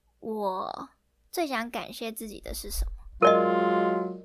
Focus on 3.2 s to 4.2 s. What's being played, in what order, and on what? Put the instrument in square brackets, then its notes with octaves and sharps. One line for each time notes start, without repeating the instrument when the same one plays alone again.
[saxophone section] F#3 G#3 F4 [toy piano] A#4 D5 D#5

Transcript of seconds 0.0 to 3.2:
我最想感谢自己的是什么？